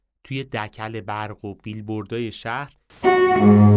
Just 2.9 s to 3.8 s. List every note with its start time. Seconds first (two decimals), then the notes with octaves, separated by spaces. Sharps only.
3.03 F#4
3.40 G#2